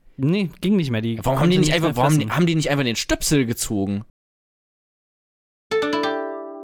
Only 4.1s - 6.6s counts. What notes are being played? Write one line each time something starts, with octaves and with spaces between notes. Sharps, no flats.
A4
D4
E4
G4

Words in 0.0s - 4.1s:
Nee, ging nicht mehr. Die Warum haben die nicht nichts einfach, warum haben die nicht einfach den Stöpsel gezogen